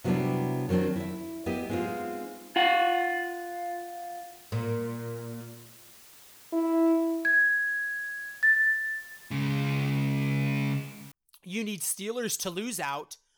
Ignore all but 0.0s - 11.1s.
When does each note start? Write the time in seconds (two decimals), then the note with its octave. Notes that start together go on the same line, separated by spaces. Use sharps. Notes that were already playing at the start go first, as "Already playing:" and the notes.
0.04 C3 F#3 G3 B3 D4 E4
0.69 D#3 F#3 B3 C4 D4
0.96 E4 E5
1.46 F#3 B3 E4 G4 D#5
1.69 G#3 B3 C4 D#4 F4
2.56 F4 F#5
4.52 A#2
6.52 E4
7.25 G#6
8.43 A6
9.31 C#3 G#3